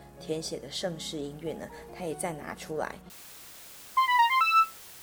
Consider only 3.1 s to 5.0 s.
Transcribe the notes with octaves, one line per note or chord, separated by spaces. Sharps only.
C6
B5
A#5
C6
E6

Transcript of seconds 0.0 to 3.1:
填写的盛世音乐呢，他也再拿出来。